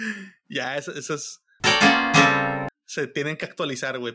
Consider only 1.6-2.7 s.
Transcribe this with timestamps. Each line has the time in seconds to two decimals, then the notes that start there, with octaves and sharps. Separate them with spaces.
1.64 A4 A#4 C#5 D5 G5
1.81 A#3 B3 C#4 F4 D5
2.14 C#3 G3 C4 G4 A4 A#4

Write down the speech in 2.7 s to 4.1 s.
se tienen que actualizar, güey.